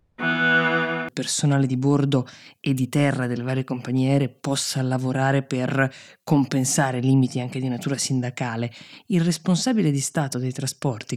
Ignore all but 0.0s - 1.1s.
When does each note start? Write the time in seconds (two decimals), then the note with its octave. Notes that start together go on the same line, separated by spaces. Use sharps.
0.20 E3 B3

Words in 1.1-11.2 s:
personale di bordo e di terra delle varie compagnie aeree possa lavorare per compensare limiti anche di natura sindacale. Il responsabile di Stato dei trasporti,